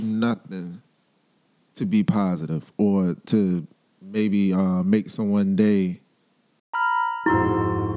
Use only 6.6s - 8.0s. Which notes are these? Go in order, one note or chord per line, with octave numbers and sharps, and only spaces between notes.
A#5 B5 F6
F2 G#2 E4 F#4 C6 E6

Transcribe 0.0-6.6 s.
you nothing to be positive or to maybe uh, make someone day